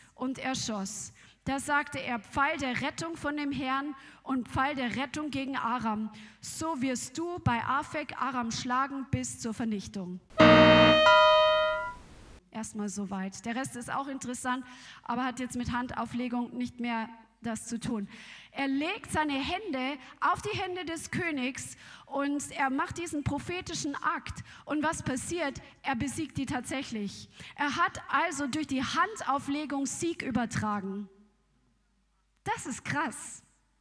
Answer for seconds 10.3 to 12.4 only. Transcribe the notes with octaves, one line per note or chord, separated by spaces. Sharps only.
B1 A#3 D#4 D#5
B5 F6